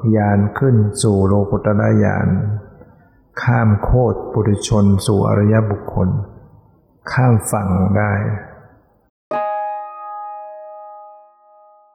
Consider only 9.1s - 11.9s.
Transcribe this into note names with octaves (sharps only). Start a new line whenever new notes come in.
D#5 G#5 C6